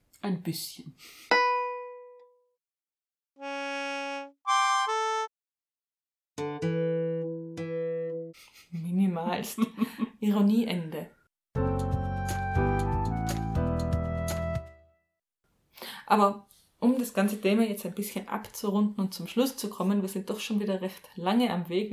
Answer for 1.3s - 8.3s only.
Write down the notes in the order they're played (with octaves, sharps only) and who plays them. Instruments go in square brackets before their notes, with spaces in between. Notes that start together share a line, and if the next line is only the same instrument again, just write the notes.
[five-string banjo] B4
[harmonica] C#4
G5 C6 D6
A4
[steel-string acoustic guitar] D3
E3
E3